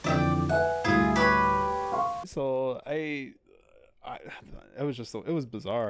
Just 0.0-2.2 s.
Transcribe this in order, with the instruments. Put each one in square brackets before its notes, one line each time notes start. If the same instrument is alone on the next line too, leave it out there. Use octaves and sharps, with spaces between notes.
[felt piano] F2 D3 E3 [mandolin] D5 E5 G5
[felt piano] B4 E5 G#5 [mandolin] F#5
[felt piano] D2 A2 G3 [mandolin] E4 F4 G#4
[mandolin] G4 B4 C#5
[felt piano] F5 C6 C#6